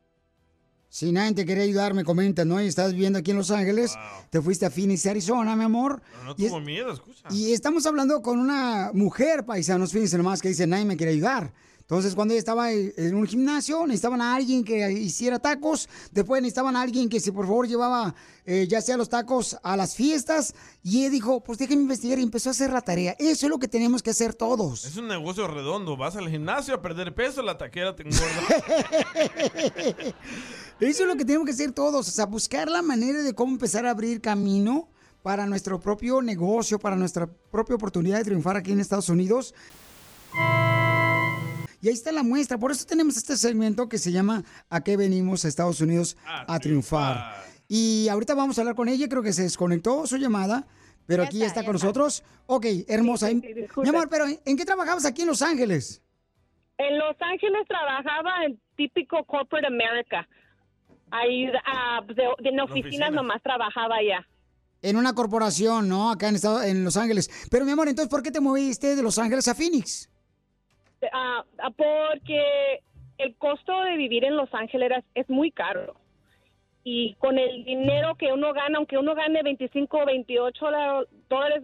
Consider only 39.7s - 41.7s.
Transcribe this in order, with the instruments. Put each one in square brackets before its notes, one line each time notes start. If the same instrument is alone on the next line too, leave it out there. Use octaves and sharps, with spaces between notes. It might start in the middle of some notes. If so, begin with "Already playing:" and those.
[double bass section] A#2 C#3 E3 [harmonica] E4 B5 C6